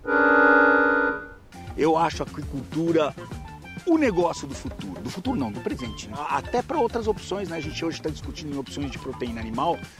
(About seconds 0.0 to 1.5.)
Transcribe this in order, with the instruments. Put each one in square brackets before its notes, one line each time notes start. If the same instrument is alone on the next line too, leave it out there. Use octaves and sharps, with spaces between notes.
[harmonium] C#4 D4 G#4 A#4 B4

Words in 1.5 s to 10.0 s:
Eu acho a aquicultura o negócio do futuro. Do futuro não, do presente. né? Até para outras opções, né? A gente hoje está discutindo em opções de proteína animal.